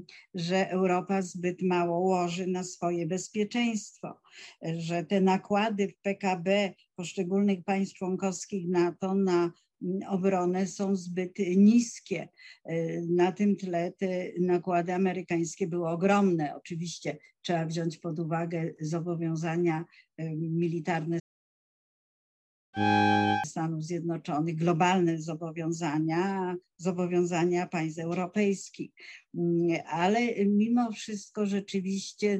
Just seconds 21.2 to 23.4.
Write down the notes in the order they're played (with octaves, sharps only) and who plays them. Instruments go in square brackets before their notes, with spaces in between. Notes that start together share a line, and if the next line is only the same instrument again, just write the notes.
[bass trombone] G#2 [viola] G5 G#5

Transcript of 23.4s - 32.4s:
Stanów Zjednoczonych, globalne zobowiązania, zobowiązania państw europejskich. Mm, ale mimo wszystko rzeczywiście